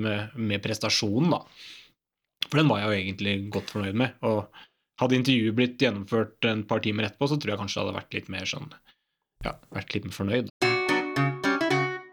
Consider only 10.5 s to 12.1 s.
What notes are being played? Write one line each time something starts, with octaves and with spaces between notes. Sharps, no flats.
A#2 F#4
F#3 B3 D4
C#3
G3 C#4
E4
C#3 F#4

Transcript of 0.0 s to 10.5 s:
med, med prestasjonen, da. For den var jeg jo egentlig godt fornøyd med. Og hadde intervjuet blitt gjennomført en par timer etterpå, så tror jeg kanskje det hadde vært litt mer sånn Ja, vært litt mer fornøyd,